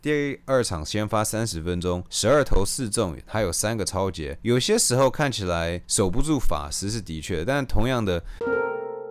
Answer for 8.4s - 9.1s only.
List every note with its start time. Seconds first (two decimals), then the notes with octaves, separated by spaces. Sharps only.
8.41 A#4
8.47 C4
8.52 A4